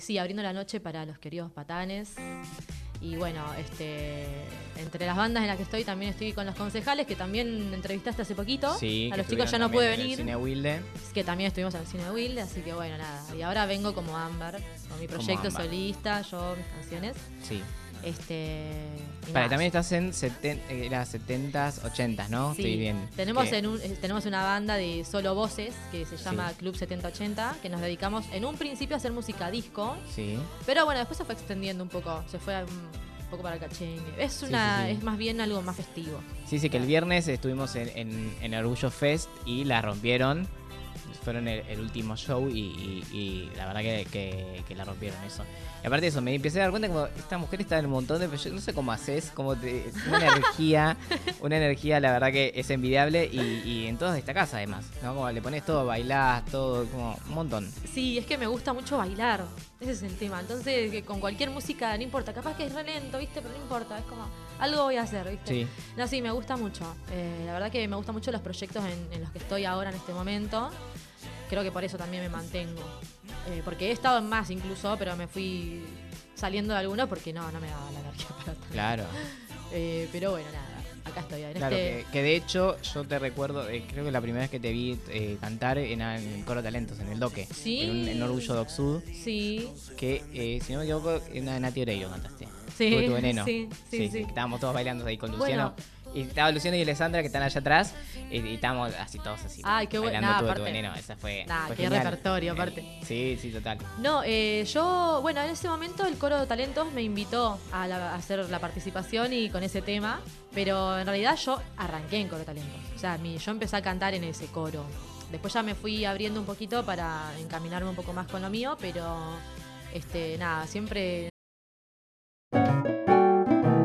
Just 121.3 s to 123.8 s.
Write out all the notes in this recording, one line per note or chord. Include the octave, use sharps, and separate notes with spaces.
D#2 G#2 C#4 C#5 F#5
C#3
E4 C#5
G3 F#4 A4 G5 G#5
C4 D4 E4
B2 D#3 E3 A3